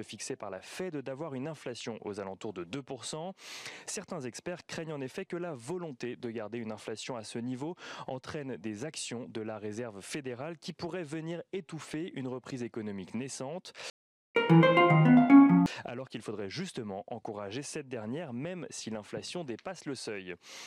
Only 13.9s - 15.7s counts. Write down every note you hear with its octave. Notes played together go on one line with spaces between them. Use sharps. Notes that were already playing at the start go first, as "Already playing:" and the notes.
A#4
E3
C5
F4
D#3
B3
F5
C#4
F3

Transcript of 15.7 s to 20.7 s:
alors qu'il faudrait justement encourager cette dernière, même si l'inflation dépasse le seuil.